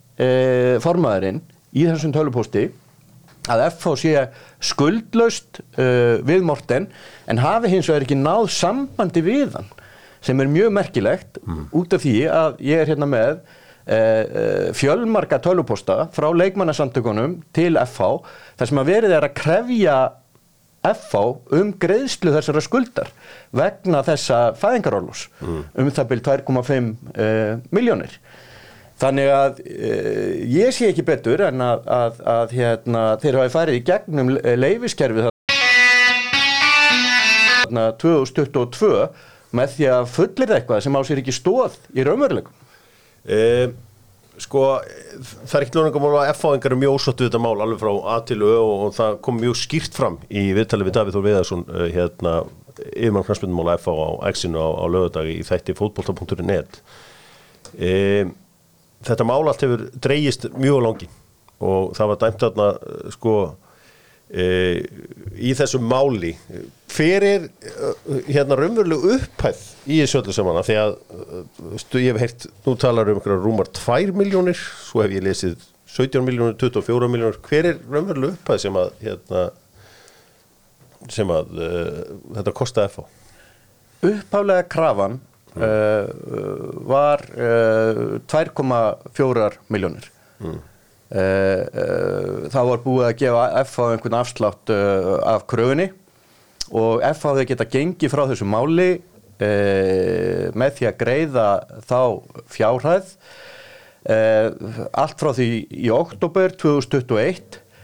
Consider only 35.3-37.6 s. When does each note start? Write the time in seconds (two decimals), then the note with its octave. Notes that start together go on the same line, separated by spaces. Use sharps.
35.50 C#4
35.61 B3
36.34 C#4
36.61 D4
36.90 B3
37.19 A3
37.47 B3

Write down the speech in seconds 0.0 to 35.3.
e, formaðurinn í þessum tölupósti að FH sé skuldlaust e, við Morten en hafi hins vegar ekki náð sambandi við hann sem er mjög merkilegt mm. út af því að ég er hérna með e, e, fjölmarka töluposta frá leikmannasamtökunum til FH þar sem að verið er að krefja FH um greiðslu þessara skuldar vegna þessa fæðingarólus mm. um það byrj 2,5 e, miljónir. Þannig að e, ég sé ekki betur en að, að, að hérna, þeir hafi farið í gegnum leifiskerfið